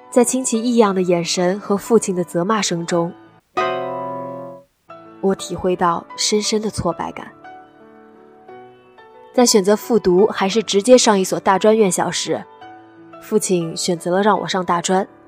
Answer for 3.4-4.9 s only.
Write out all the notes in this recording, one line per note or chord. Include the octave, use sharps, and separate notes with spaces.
C3 F3 F#4 C5 C#5 E5 B5 D#6